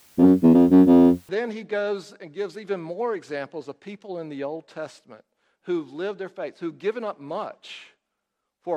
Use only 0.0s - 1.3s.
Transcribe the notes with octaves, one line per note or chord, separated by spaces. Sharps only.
F2
F#2
E2
F2
F#2
F2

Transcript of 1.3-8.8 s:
then he goes and gives even more examples of people in the Old Testament who've lived their faith, who've given up much for